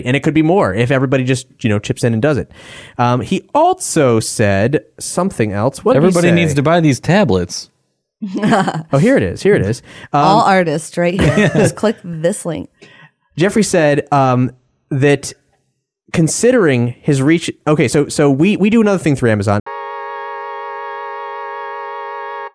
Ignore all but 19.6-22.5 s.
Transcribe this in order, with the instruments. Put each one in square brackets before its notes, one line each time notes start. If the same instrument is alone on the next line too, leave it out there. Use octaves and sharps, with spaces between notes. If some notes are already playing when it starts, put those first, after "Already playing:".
[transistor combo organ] G#4 A#4 C#5